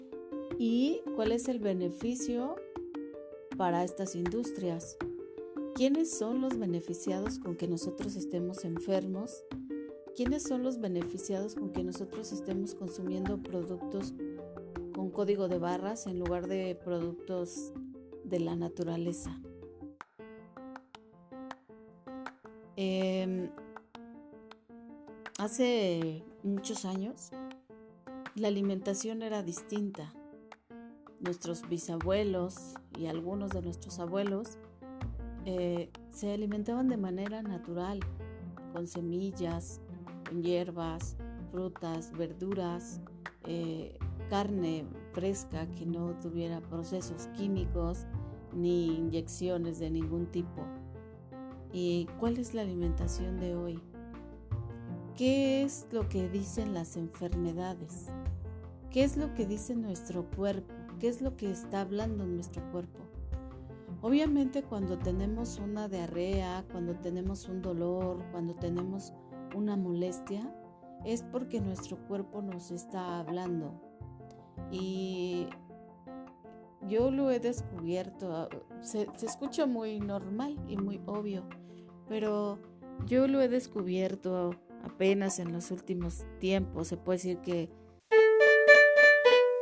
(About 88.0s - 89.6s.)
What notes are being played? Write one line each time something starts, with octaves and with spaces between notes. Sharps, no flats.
A4
D5
D5
D5
B4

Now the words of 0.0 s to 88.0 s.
¿Y cuál es el beneficio para estas industrias? ¿Quiénes son los beneficiados con que nosotros estemos enfermos? ¿Quiénes son los beneficiados con que nosotros estemos consumiendo productos código de barras en lugar de productos de la naturaleza. Em, hace muchos años la alimentación era distinta. Nuestros bisabuelos y algunos de nuestros abuelos eh, se alimentaban de manera natural, con semillas, con hierbas, frutas, verduras, eh, carne fresca que no tuviera procesos químicos ni inyecciones de ningún tipo. ¿Y cuál es la alimentación de hoy? ¿Qué es lo que dicen las enfermedades? ¿Qué es lo que dice nuestro cuerpo? ¿Qué es lo que está hablando nuestro cuerpo? Obviamente cuando tenemos una diarrea, cuando tenemos un dolor, cuando tenemos una molestia, es porque nuestro cuerpo nos está hablando. Y yo lo he descubierto, se, escucha muy normal y muy obvio, pero yo lo he descubierto apenas en los últimos tiempos, se puede decir que